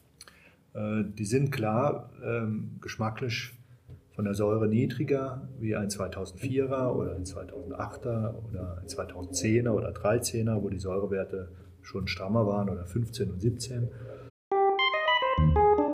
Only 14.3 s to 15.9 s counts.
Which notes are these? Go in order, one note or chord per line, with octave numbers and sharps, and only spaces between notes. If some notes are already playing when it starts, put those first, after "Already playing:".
G4
C6
D#5
B5
C5
D#2
G#4
D4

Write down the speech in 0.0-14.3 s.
Äh, die sind klar ähm, geschmacklich von der Säure niedriger wie ein 2004er oder ein 2008er oder ein 2010er oder 13er, wo die Säurewerte schon strammer waren oder 15 und 17.